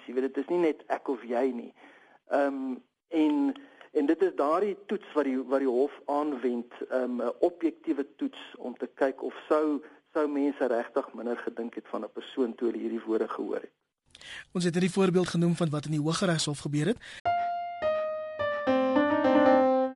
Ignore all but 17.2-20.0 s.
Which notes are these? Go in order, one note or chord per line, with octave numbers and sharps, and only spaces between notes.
F5
D#5
D5
C4
D4
D#4
C4
D4
C4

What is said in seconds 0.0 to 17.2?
Jy weet dit is nie net ek of jy nie. Ehm um, en en dit is daardie toets wat die wat die hof aanwend, ehm, 'n um, objektiewe toets om te kyk of sou sou mense regtig minder gedink het van 'n persoon toe hulle hierdie woorde gehoor het. Ons het hierdie voorbeeld genoem van wat in die Hooggeregshof gebeur het.